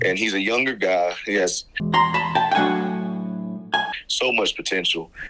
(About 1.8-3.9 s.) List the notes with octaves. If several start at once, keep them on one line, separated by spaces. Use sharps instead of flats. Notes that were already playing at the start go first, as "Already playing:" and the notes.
Already playing: E2 B2 G#3
A#5 C6
A5 B5
G5 A5
G5
A2 F#3 A3 D4 F#5 G#5
G#5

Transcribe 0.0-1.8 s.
And he's a younger guy; he has